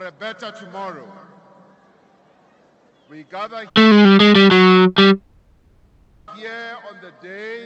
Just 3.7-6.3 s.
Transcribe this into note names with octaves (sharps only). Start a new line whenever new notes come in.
A3
G#3
G3
G#3
G3
F#3
G3